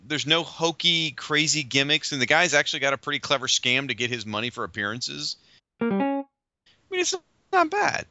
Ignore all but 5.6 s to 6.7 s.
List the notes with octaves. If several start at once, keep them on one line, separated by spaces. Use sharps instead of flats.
A#3
G3
C#4